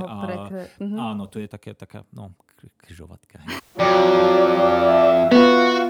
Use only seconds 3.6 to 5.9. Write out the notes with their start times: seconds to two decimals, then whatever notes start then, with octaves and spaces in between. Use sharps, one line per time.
3.79 F2 F#3 D5
4.84 E5
5.32 B3 F4 F#4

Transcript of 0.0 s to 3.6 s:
A, prekre... mm-hmm. Áno, to je také, taká no, križovatka.